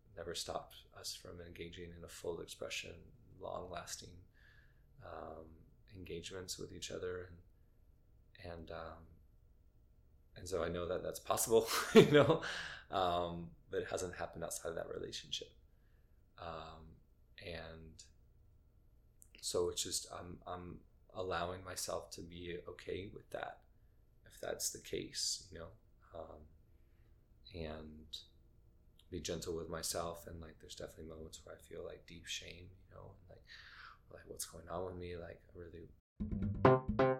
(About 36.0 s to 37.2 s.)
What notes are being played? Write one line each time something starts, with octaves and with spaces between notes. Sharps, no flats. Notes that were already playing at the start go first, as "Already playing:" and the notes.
F2
G2
G2
G2
C3
A#2
C3